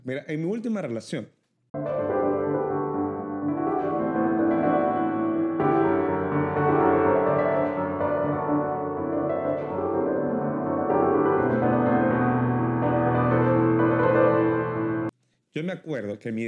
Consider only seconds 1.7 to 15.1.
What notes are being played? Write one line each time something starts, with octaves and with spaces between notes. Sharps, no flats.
D3 C5 E5
B4 D5
G2 A4 C5
G4 B4
G2 B4 D5
A4 C5
D3
G4 B4
D3 F#4 A4
G2
G2
D3
E4
F#4
E3 E4 G4
D4 F#4
A2
A3 C4
A2 B3
B3
E3 B3 D4
C4 E4
E3 D4 F#4
A2
A2
E3
D3 E4 G4
F#2
F#2
D3
D3 F#4 A4
E4 G4
F#2
A4 C5
F#2
E5
D3 D5
C5 E5
D3
F#2
F#2 B4 D5
B4 D5
D3
F#4 A4
D3 D4 F#4
F#2
F#2 C4 E4
D4 F#4
D3
C5 E5
D3 B4 D5
F#4 A4
F#2
E4 G4
F#2 C4 E4
B3 D4
D3 B3
A3 C4
D3
C4 E4
F#2 F#4 A4
D4 F#4
F#2 E4 G4
F#4 A4
D3 G4 B4
G4 B4
B2 C4 E4
A3 C4
E2 B3 D4
B3 D4
E2 A3 C4
B2
B2
E2
E2 B3 D4
B2
B4 D5
E3 A4 C5
A2
A2 B4 D5
A4 C5
B4
E3 A4 C5
B4 D5
E3
A2
A2